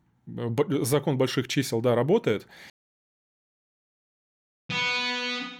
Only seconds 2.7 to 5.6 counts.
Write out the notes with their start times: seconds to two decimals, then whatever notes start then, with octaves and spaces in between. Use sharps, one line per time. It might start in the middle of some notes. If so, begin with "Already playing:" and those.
4.70 B3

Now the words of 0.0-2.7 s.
э, закон больших чисел, да, работает.